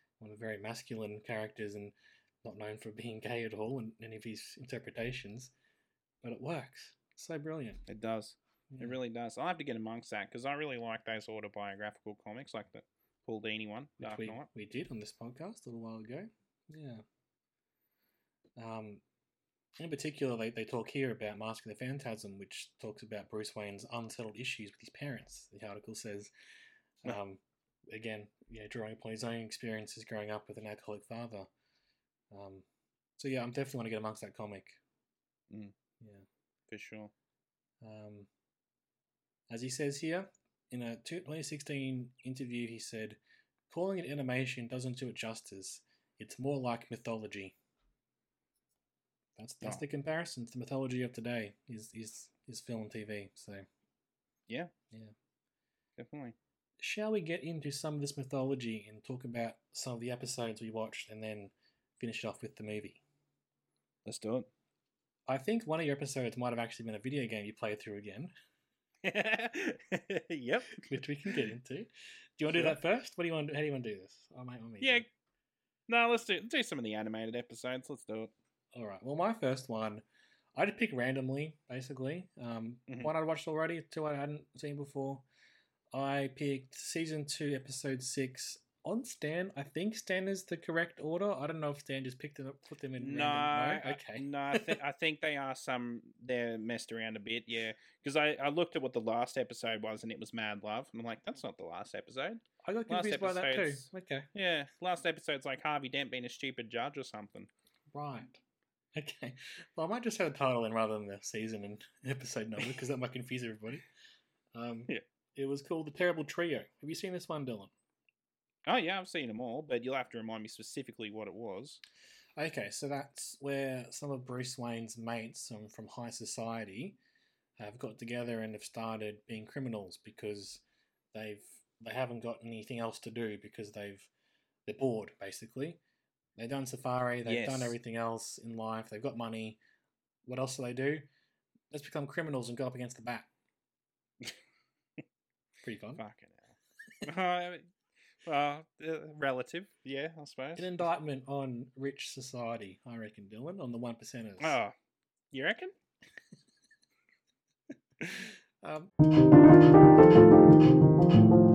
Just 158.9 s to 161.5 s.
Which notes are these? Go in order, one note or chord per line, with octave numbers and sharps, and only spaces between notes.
D#3 D#4
C3 D#4
D#3 D4 F4
D#4
D#3 D4 F4
C3
D#4 G4
D#3
F3 F4 A4
A2 F4 A4
F3 D#4 G4
D#3
C3
D#3
F3
A2
F3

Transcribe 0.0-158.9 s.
one of the very masculine characters and not known for being gay at all in any of his interpretations, but it works. So brilliant. It does. Yeah. It really does. I'll have to get amongst that because I really like those autobiographical comics, like the Paul Dini one, Which Dark we, Knight. we did on this podcast a little while ago. Yeah. Um, in particular, they, they talk here about Mask of the Phantasm, which talks about Bruce Wayne's unsettled issues with his parents. The article says, um, again, yeah, drawing upon his own experiences growing up with an alcoholic father. Um, so yeah, I'm definitely want to get amongst that comic. Mm. Yeah. For sure. Um, as he says here, in a 2016 interview, he said, Calling it animation doesn't do it justice. It's more like mythology. That's that's Oh. the comparison to the mythology of today is is is film and TV. So Yeah. Yeah. Definitely. shall we get into some of this mythology and talk about some of the episodes we watched and then finish it off with the movie? Let's do it. I think one of your episodes might have actually been a video game you played through again, yep. which we can get into. Do you want to do that first? What do you want? How do you want to do this? I might, I might Yeah. No, let's do let's do some of the animated episodes. Let's do it. All right. Well, my first one, I just pick randomly, basically. Um, Mhm. One I'd watched already, two I hadn't seen before. I picked season two, episode six, on Stan, I think Stan is the correct order. I don't know if Stan just picked it up, put them in. No, random- I- okay. no, I, th- I think they are some. They're messed around a bit, yeah. Because I, I looked at what the last episode was, and it was Mad Love, and I'm like, that's not the last episode. I got last confused by that too. Okay, Yeah, last episode's like Harvey Dent being a stupid judge or something. right. Okay, well, I might just have the title in rather than the season and episode number because that might confuse everybody. Um, Yeah. It was called The Terrible Trio. Have you seen this one, Dylan? Oh yeah, I've seen them all, but you'll have to remind me specifically what it was. Okay, so that's where some of Bruce Wayne's mates um, from high society have got together and have started being criminals because they've they haven't got anything else to do because they've they're bored basically. They've done safari, they've done everything else in life, they've got money. What else do they do? Let's become criminals and go up against the bat. Pretty fun. Fucking hell. well, uh, relative, yeah, I suppose. An indictment on rich society, I reckon, Dylan, on the one percenters. Oh, you reckon? Um,